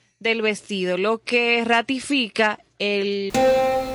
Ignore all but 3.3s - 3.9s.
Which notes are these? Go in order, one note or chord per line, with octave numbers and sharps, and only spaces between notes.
C4